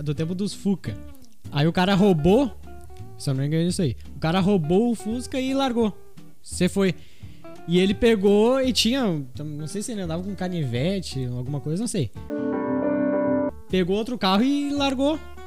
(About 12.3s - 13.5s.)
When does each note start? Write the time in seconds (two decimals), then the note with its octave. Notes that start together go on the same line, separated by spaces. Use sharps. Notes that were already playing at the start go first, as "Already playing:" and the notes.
Already playing: A3 D4
12.38 C3
12.53 G3
12.68 C3
12.82 D4
12.98 C3
13.13 G3
13.27 C3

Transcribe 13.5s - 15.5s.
Pegou outro carro e largou.